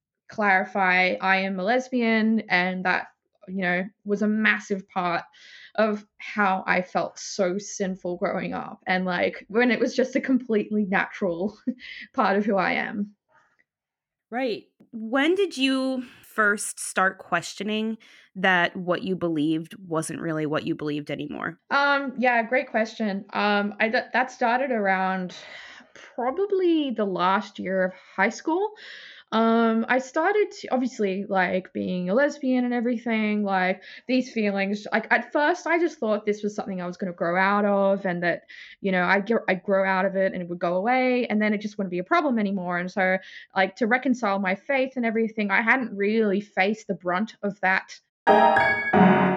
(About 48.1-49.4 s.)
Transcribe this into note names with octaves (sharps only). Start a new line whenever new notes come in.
A3 G#4 D#5 G5 A#5 G#6
G#6 C#7
G1 F#2 G#3 F#5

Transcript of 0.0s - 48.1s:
clarify, I am a lesbian and that you know was a massive part of how I felt so sinful growing up and like when it was just a completely natural part of who I am. Right. When did you first start questioning that what you believed wasn't really what you believed anymore? Um yeah, great question. Um I th- that started around probably the last year of high school um i started to, obviously like being a lesbian and everything like these feelings like at first i just thought this was something i was going to grow out of and that you know i'd, get, I'd grow out of it and it would go away and then it just wouldn't be a problem anymore and so like to reconcile my faith and everything i hadn't really faced the brunt of that